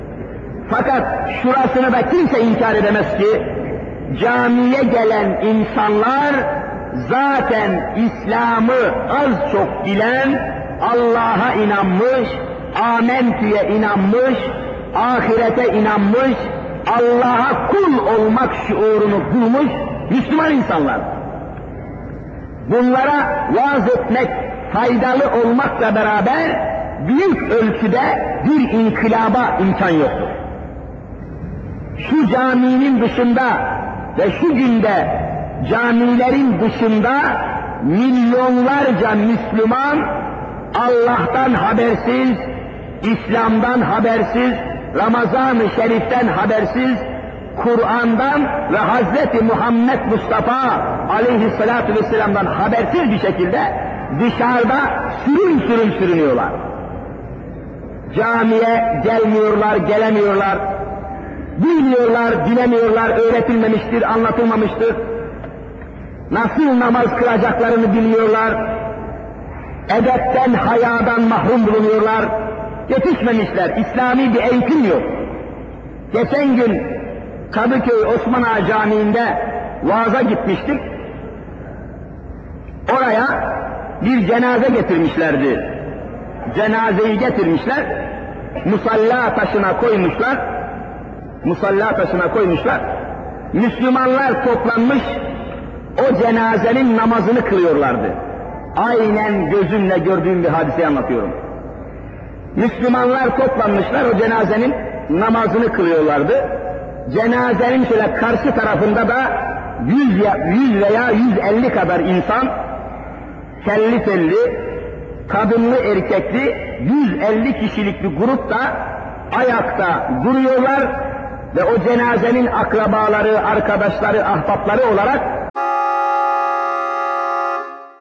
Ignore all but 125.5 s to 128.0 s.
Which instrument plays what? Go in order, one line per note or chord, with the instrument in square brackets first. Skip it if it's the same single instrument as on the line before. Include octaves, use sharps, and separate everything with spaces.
[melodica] C#4 F4 G4 G#4